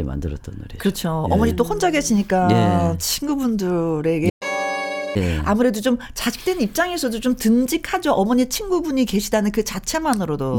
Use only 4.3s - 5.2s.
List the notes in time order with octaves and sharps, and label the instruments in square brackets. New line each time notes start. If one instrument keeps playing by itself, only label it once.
[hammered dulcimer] F#2 D3 G3 [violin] C#5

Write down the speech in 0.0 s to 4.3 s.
만들었던 노래. 어. 그렇죠. 예. 어머니 또 혼자 계시니까 예. 친구분들에게